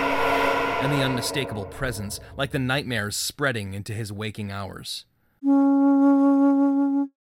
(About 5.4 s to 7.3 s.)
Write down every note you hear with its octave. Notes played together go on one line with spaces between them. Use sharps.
C#4